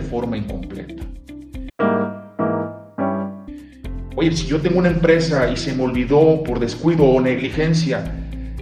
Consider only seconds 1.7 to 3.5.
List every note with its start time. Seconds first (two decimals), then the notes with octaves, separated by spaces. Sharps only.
1.79 G#2 G3 A#3 E4
2.39 G#2 E3 A#3 E4
2.98 G2 G3 C#4 E4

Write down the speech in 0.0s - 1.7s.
forma incompleta.